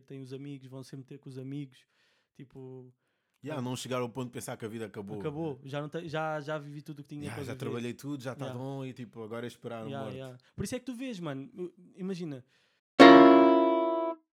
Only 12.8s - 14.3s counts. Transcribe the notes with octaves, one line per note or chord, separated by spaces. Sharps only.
C#4 E4 F4 A#4